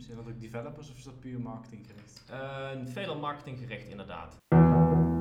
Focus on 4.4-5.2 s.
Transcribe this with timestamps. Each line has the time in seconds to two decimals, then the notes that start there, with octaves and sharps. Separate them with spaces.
4.52 E2
4.72 E2
4.92 E2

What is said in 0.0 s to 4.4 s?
Zijn dat ook developers of is dat puur marketing gericht? Uh, veelal marketing gericht inderdaad.